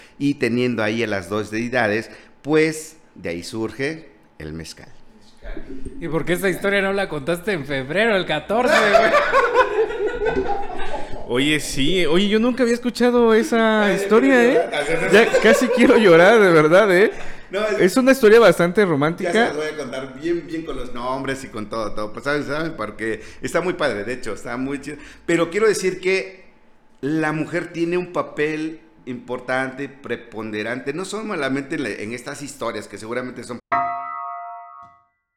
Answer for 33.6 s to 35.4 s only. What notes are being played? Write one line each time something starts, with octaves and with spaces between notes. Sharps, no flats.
F5 A#5 C#6 D#6 E6 B6